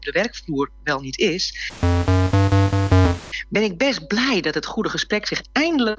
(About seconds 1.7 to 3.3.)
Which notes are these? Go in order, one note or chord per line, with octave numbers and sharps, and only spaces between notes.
F2
F#2
G2
G2
G2
F#2
F2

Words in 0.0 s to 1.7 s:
de werkvloer wel niet is,